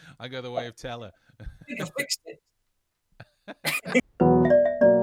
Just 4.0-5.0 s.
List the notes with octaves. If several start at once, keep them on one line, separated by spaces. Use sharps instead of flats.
E1 E2 B2 F#3 B3 B4
E5
D5
E5
B2 F#3 A#3 D5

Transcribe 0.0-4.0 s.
I go the way of Teller. I think I fixed it.